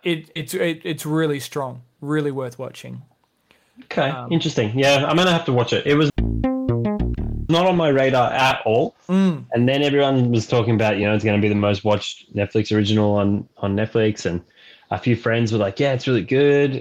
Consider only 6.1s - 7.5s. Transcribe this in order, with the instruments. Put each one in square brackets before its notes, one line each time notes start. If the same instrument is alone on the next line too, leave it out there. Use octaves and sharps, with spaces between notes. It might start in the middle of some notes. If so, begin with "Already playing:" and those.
[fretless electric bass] A1
C4
A#2
G#3
A#1
D1